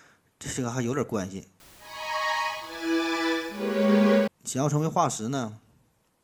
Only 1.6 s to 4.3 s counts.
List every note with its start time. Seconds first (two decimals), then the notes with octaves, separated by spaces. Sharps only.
1.77 D#5 G#5 A#5 B5 C#6
2.60 E4 B4 G#5 D6 A6
3.48 G#3 A#3 G4 B4 C#5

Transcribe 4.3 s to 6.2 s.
想要成为化石呢，